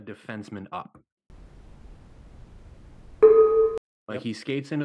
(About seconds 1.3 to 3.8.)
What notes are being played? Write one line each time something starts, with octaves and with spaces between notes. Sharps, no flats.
A4